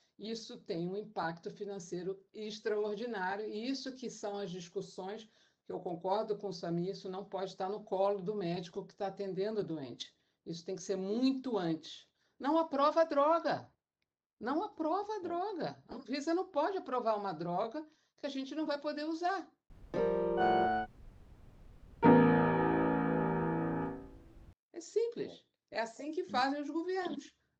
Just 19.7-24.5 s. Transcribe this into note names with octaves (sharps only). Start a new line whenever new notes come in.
F3 G3 A#4
A2 F#5
A1 E2 A#4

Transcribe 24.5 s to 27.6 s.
É simples. É assim que fazem os governos.